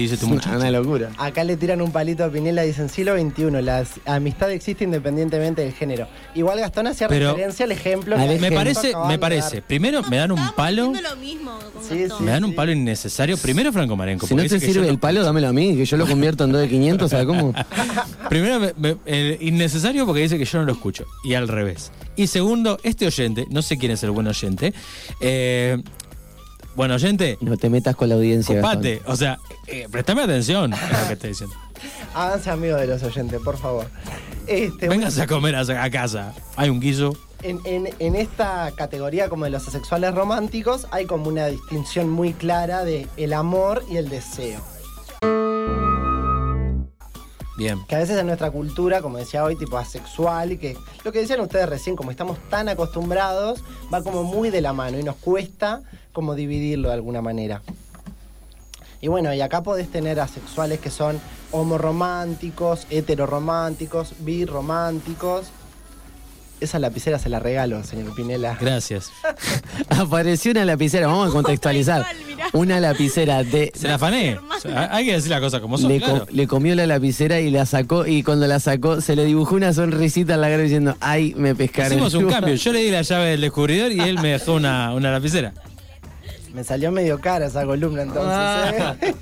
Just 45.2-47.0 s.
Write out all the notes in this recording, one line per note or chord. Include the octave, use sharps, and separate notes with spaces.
A3 D#6
C2